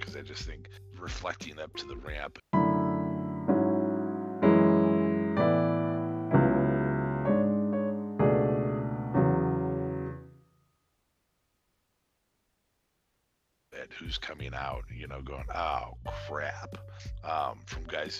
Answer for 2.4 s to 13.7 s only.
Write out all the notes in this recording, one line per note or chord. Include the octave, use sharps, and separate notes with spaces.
F#2 D3 A3 E4 B5
G#2 F#3 C#4 E4
F#2 E3 G#3 C#4 E4
A2 E3 B3 E4 D5
C#2 C#3 F#3 B3 E4
G#2 G#3 D4 C#5
C#5
C#2 B2 A3 D4 G#4
E2 C#3 F#3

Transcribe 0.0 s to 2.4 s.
because I just think reflecting up to the ramp